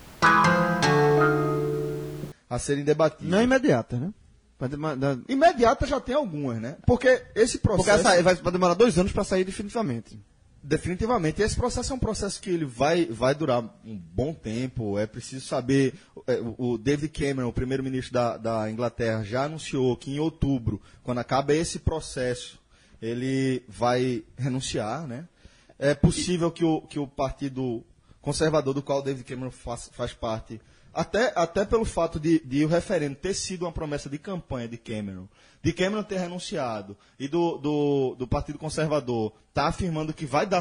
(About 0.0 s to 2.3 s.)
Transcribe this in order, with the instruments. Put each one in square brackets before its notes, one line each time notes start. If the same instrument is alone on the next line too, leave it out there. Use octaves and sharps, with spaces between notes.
[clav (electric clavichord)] E3 G#3 [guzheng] B4 G#5
[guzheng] F3
[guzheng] D3 A3 F#4 [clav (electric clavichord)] G#5
[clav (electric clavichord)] D#4 F4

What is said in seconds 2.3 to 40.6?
a serem debatidas. Não imediata, né? Imediata já tem algumas, né? Porque esse Porque processo. vai, sair- vai- vai demorar dois anos para sair definitivamente. Definitivamente. Esse processo é um processo que ele vai, vai durar um bom tempo. É preciso saber. é, o o David Cameron, o primeiro-ministro da, da Inglaterra, já anunciou que em outubro, quando acaba esse processo, ele vai renunciar, né? É possível que o, que o partido conservador do qual o David Cameron faz, faz parte, até, até pelo fato de, de o referendo ter sido uma promessa de campanha de Cameron, de Cameron ter renunciado e do, do, do Partido Conservador estar afirmando que vai dar